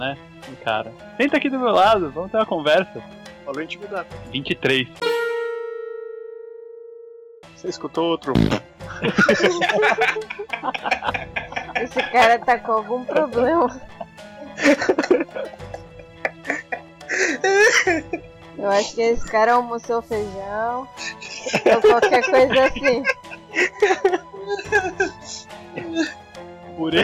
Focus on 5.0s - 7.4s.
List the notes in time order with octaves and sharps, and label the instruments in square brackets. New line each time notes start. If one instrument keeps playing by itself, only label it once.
[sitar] A4 A#4